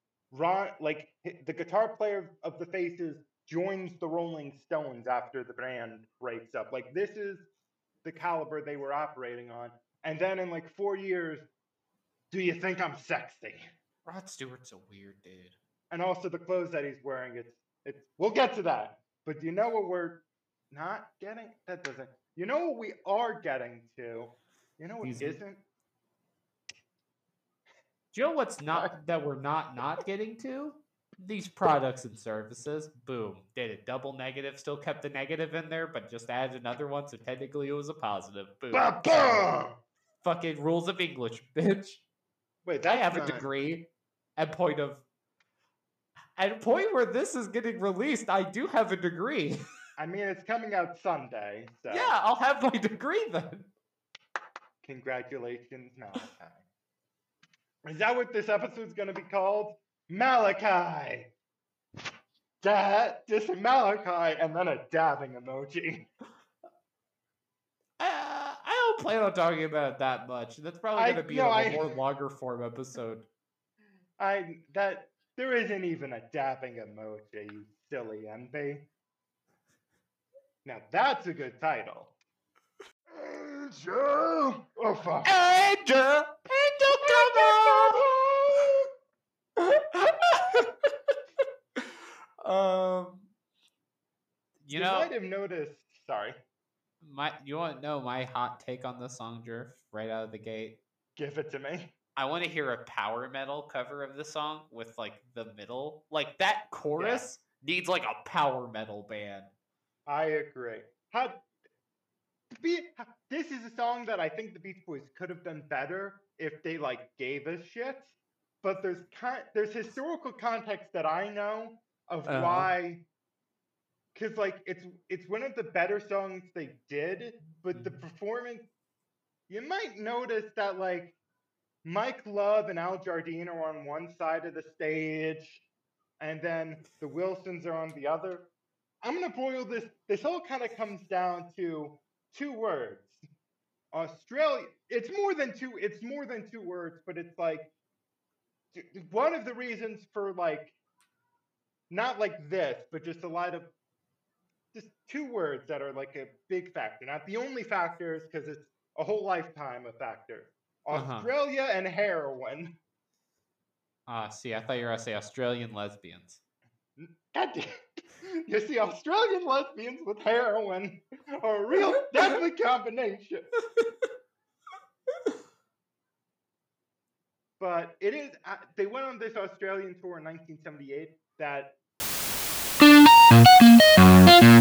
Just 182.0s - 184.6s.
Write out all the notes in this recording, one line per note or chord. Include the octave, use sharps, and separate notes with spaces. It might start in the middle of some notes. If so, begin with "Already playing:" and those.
D4
A#5
A#2
F#5
A#3
D#5
F#2
F4
A#2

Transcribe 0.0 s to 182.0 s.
Ron like the guitar player of the Faces joins the Rolling Stones after the band breaks up. Like this is the caliber they were operating on and then in like four years, do you think I'm sexy? Rod Stewart's a weird dude. And also the clothes that he's wearing, it's it's we'll get to that. But do you know what we're not getting? That doesn't you know what we are getting to? You know what He's- isn't? Do you know what's not that we're not not getting to? These products and services. Boom. Did it. Double negative. Still kept the negative in there, but just added another one, so technically it was a positive. Boom. Ba-bum! Fucking rules of English, bitch. Wait, I have a degree at point of at a point where this is getting released, I do have a degree. I mean, it's coming out Sunday, so Yeah, I'll have my degree then. congratulations, Malachi. Is that what this episode's going to be called? Malachi. Da, just Malachi, and then a dabbing emoji. I don't plan on talking about it that much. That's probably going to be no, a I- more longer form episode. I that there isn't even a dabbing emoji, you silly MB. Now that's a good title. Angel. Oh fuck. Angel, Angel, come on. um, you You know, might have noticed. Sorry. My you want to know my hot take on the song, Jerf, right out of the gate. Give it to me. I want to hear a power metal cover of the song with like the middle, like that chorus needs like a power metal band. I agree. How, be, this is a song that I think the Beach Boys could have done better if they like gave us shit. But there's con- there's historical context that I know of Uh-huh. why, because like it's it's one of the better songs they did, but the Mhm. performance, you might notice that like Mike Love and Al Jardine are on one side of the stage, and then the Wilsons are on the other. I'm gonna boil this. This all kind of comes down to two words. Australia. It's more than two. It's more than two words, but it's like one of the reasons for like not like this, but just a lot of just two words that are like a big factor. Not the only factors, because it's a whole lifetime of factors. Uh-huh. Australia and heroin. Ah, see, I thought you were gonna say Australian lesbians. You see, Australian lesbians with heroin are a real deadly combination. But it is, uh, they went on this Australian tour in 1978 that